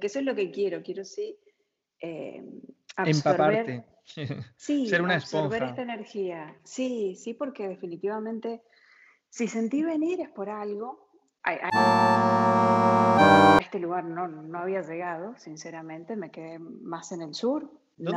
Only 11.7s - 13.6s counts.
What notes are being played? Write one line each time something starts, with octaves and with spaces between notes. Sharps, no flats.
A2 F#3 A#3 A5
G2 D#3 G3 G5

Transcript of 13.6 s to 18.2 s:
este lugar no, no había llegado, sinceramente, me quedé más en el sur. No